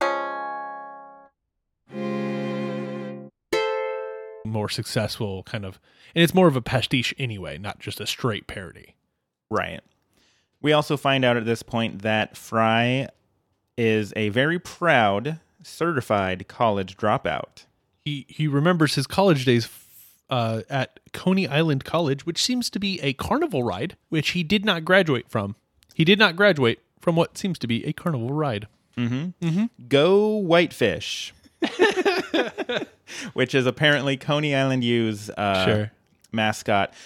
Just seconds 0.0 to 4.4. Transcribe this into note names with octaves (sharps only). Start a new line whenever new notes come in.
F3 G#3 C#4
C#3 G#3 F4 G4 C5
A4 C5 E5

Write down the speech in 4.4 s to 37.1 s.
more successful kind of, and it's more of a pastiche anyway, not just a straight parody. Right. We also find out at this point that Fry is a very proud certified college dropout. He he remembers his college days uh, at Coney Island College, which seems to be a carnival ride, which he did not graduate from. He did not graduate from what seems to be a carnival ride. Go Whitefish, which is apparently Coney Island U's uh, Sure. mascot.